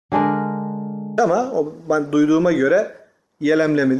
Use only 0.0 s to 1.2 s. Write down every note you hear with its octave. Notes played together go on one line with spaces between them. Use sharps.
D3 G#3 D4 A#4